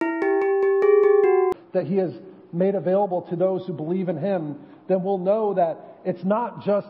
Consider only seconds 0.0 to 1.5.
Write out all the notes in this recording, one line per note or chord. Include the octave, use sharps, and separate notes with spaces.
E4
G4
G4
G4
G#4
G4
F#4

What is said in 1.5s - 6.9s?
that He has made available to those who believe in Him, then we'll know that it's not just